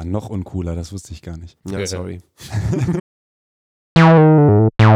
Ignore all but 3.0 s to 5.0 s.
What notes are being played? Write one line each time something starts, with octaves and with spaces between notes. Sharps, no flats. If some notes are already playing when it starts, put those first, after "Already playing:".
E3
D#3
D3
G#2
A2
A2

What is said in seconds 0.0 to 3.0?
Ah, noch uncooler, das wusste ich gar nicht. Ja, sorry.